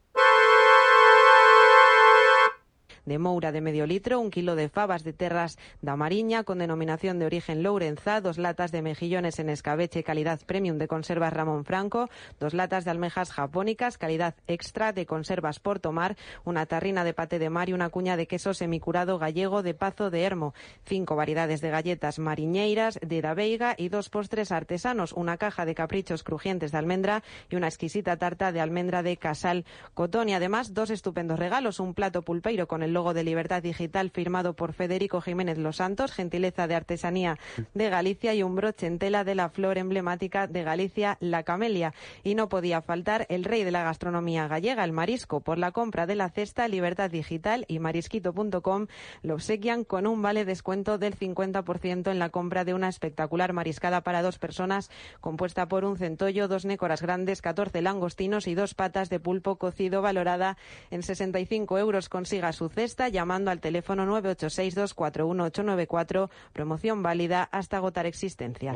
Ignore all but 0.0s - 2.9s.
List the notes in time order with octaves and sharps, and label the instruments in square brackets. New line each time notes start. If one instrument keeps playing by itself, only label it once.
[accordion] A4 B4 C5 A5 C6 C#6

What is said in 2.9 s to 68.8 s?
de Moura de medio litro, un kilo de fabas de terras da Mariña con denominación de origen Lourenza, dos latas de mejillones en escabeche calidad premium de conservas Ramón Franco, dos latas de almejas japónicas calidad extra de conservas Portomar, una tarrina de paté de mar y una cuña de queso semicurado gallego de Pazo de Hermo, cinco variedades de galletas mariñeiras de Da Veiga y dos postres artesanos, una caja de caprichos crujientes de almendra y una exquisita tarta de almendra de Casal Cotón y además dos estupendos regalos, un plato pulpeiro con el logo de Libertad Digital firmado por Federico Jiménez Los Santos, gentileza de artesanía de Galicia y un broche en tela de la flor emblemática de Galicia, la camelia. Y no podía faltar el rey de la gastronomía gallega, el marisco. Por la compra de la cesta, Libertad Digital y marisquito.com lo obsequian con un vale descuento del 50% en la compra de una espectacular mariscada para dos personas compuesta por un centollo, dos nécoras grandes, 14 langostinos y dos patas de pulpo cocido valorada en 65 euros. Consiga su cesta llamando al teléfono 986-241-894, promoción válida hasta agotar existencias.